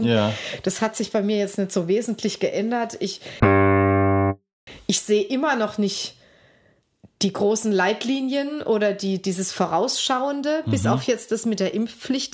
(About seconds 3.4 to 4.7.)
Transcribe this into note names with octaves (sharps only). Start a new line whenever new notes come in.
G2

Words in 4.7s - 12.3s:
ich sehe immer noch nicht die großen Leitlinien oder die, dieses Vorausschauende, bis Mhm. auf jetzt das mit der Impfpflicht,